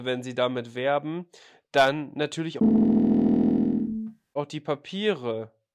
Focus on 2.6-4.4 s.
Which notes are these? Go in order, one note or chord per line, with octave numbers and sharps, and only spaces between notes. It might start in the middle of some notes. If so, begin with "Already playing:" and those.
E1 A3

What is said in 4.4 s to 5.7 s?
auch die Papiere